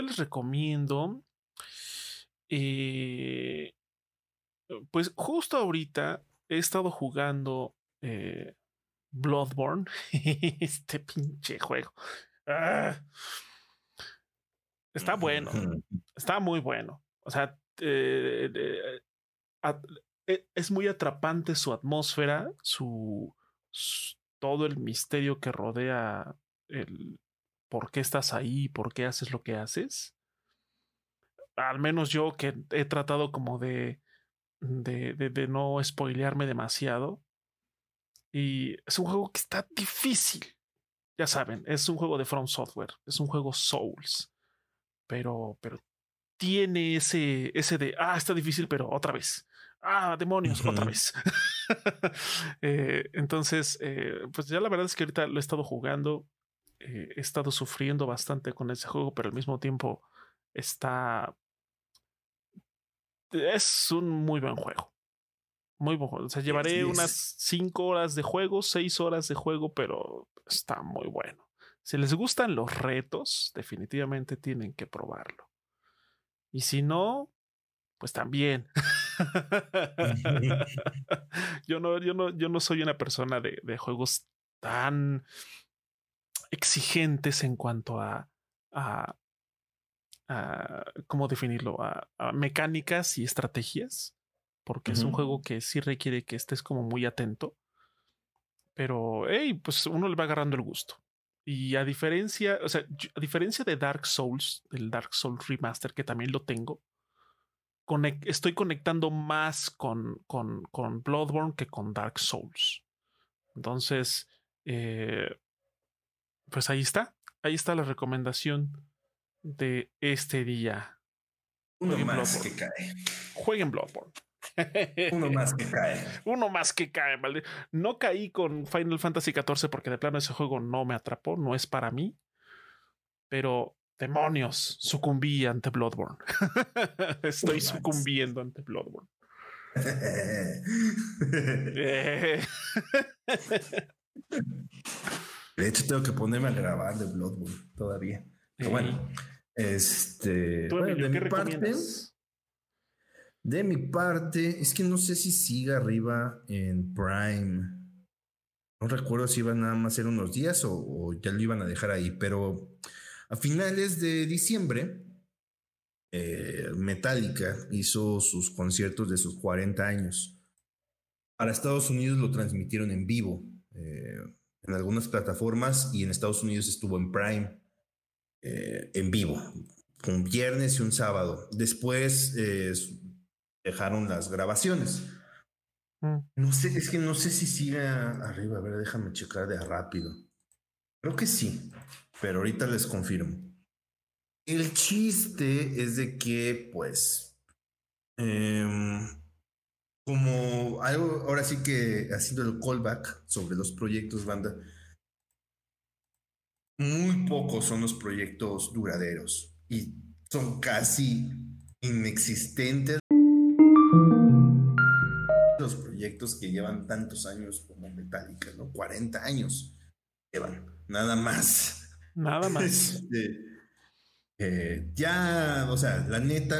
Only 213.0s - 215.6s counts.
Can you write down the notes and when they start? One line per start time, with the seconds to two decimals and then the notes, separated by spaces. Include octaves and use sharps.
213.11 D4
213.59 D#4
213.76 D6
213.93 E3
214.11 A#3
214.29 C3
214.78 F6
215.02 G#1
215.29 D#5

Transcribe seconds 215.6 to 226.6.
los proyectos que llevan tantos años como Metallica, ¿no? 40 años llevan, nada más. Nada más. Este, eh, ya, o sea, la neta,